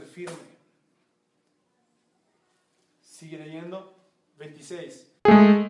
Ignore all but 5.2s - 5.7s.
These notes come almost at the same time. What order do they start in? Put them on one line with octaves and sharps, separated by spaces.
G#4 A3 G#3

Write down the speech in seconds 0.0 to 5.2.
firme. Sigue leyendo 26.